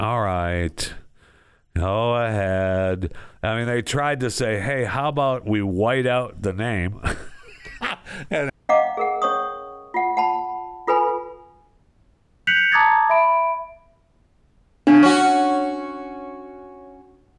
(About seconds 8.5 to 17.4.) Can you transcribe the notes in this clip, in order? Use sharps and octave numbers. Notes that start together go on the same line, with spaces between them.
C#4 D#5 F5 F#5 A#5 D6
G#4 A#4 F#5
C#4 C#5 C#6 D#6
F4 F#5
F#5 A5 B5
F4 A4 B4 G#5 B5
F#6 G6 B6 C#7 F7 F#7
A5 A#5 D6 D#6 G#6 A6
E5 B5 D7
C#3 D4
C#4 F#4